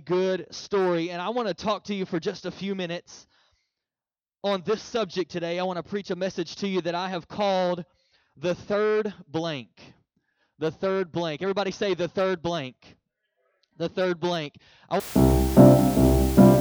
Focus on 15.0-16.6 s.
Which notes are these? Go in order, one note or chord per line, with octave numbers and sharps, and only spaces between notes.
C2
C3 G3 D4 F4
C2
C3 G3 D4 F4